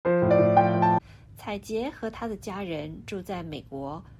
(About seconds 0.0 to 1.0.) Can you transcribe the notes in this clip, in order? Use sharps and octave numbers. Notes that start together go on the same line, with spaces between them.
F3 C5
A2
D5
A2
F3 G5
F3
A5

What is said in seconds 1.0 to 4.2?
彩洁和他的家人住在美国